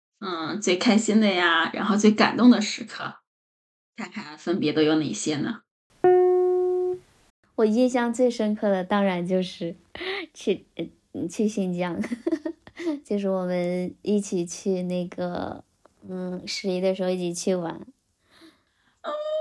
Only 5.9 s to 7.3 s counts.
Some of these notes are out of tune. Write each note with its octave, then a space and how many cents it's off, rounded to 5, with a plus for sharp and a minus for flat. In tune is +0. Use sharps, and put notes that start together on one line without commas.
F#4 -30